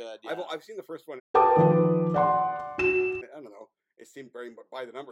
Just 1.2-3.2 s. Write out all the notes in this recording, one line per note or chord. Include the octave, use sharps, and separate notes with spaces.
A#4 B4 G5 A5 D6 D#6
D#3 F3 B4
D5 F#5 C6
F#4 E7